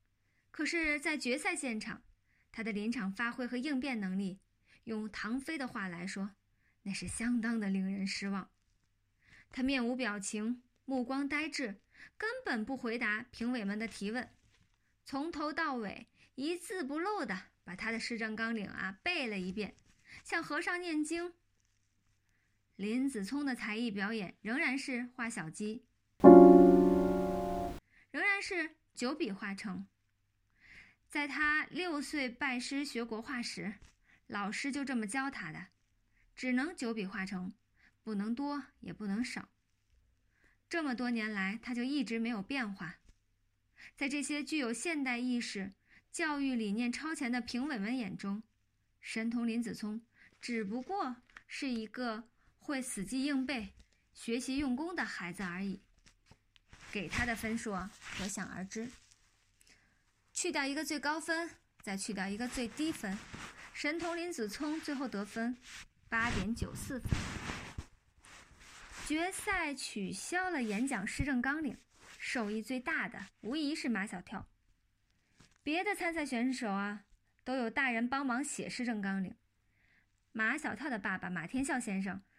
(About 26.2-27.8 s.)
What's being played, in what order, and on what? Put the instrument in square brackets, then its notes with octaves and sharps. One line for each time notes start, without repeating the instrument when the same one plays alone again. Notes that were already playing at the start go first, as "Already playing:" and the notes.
[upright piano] F#3 C#4 D4 F4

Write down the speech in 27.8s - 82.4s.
仍然是九笔画成。在他六岁拜师学国画时，老师就这么教他的，只能九笔画成。不能多，也不能少。这么多年来，他就一直没有变化。在这些具有现代意识、教育理念超前的评委们眼中，神童林子聪只不过是一个会死记硬背、学习用功的孩子而已。给他的分数可想而知。去掉一个最高分，再去掉一个最低分，神童林子聪最后得分八点九四分。决赛取消了演讲施政纲领，受益最大的无疑是马小跳。别的参赛选手啊，都有大人帮忙写施政纲领，马小跳的爸爸马天笑先生